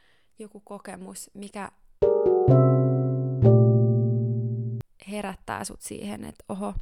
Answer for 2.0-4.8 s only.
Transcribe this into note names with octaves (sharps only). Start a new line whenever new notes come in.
G4 G#4 A#4 D5
F#4
C3 C#4 C5 E5
A#2 A3 G4 D5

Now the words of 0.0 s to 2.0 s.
joku kokemus, mikä